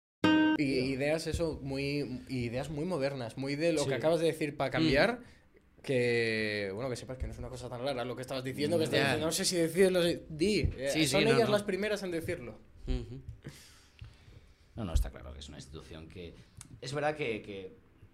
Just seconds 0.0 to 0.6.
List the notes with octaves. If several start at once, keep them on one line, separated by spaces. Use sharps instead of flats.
D#4